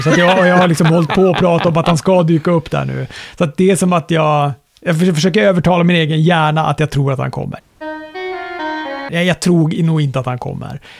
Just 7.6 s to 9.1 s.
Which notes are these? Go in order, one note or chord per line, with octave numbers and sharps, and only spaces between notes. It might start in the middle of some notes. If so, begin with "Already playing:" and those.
D#4
F#4
F4
D#4
C#4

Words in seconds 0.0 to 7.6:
Så jag, jag har liksom hållit på och pratat om att han ska dyka upp där nu. Så att det är som att jag... Jag försöker- övertala min egen hjärna att jag tror att han kommer.